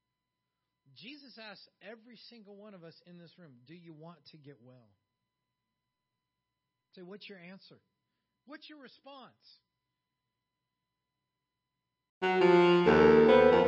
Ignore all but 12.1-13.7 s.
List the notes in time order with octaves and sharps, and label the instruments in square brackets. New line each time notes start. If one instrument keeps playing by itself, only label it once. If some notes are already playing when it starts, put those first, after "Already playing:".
[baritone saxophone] F#3
F3
[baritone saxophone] D#2 [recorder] A4
[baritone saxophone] B3 [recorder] C5
[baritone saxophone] F2 [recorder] A#4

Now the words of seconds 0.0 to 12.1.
Jesus asks every single one of us in this room, do you want to get well? Say, what's your answer? What's your response?